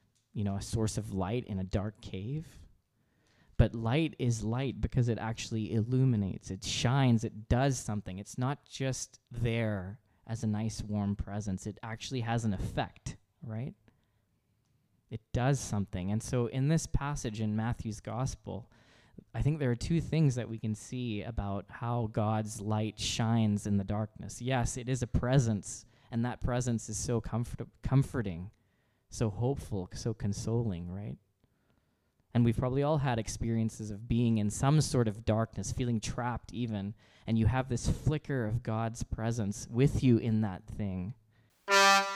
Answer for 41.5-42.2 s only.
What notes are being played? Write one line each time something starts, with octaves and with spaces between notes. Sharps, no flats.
G3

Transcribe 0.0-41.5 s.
you know, a source of light in a dark cave. But light is light because it actually illuminates, it shines, it does something. It's not just there as a nice warm presence, it actually has an effect, right? It does something. And so in this passage in Matthew's gospel, I think there are two things that we can see about how God's light shines in the darkness. Yes, it is a presence, and that presence is so comfort- comforting, so hopeful, so consoling, right? And we've probably all had experiences of being in some sort of darkness, feeling trapped even, and you have this flicker of God's presence with you in that thing,